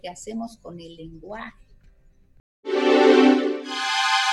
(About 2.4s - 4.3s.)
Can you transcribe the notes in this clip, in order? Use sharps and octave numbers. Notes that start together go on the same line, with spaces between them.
C4 D4 F#4 G4 A4
G5 A5 C6 D#6 F#6 G#6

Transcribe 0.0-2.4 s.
que hacemos con el lenguaje.